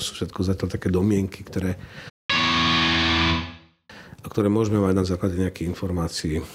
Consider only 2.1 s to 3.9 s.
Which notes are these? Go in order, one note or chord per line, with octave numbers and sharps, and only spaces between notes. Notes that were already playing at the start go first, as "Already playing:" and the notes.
E2 C#5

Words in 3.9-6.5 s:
ktoré môžeme mať na základe nejakých informácií.